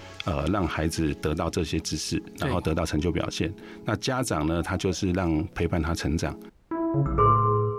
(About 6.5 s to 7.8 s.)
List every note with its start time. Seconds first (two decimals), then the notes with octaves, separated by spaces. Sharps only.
6.71 E4
6.94 C#3
7.06 B1 E6
7.18 A2 G#4 B4 C6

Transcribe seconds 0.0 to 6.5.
呃，让孩子得到这些知识，然后得到成就表现。那家长呢，他就是让陪伴他成长。